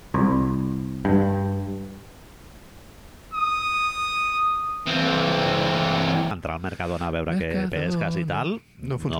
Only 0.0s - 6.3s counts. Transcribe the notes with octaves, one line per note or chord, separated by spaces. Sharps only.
C2
G2
D#6
E3 C4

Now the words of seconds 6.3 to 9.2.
entrar al Mercadona a veure què Mercadona. pesques i tal. No funciona.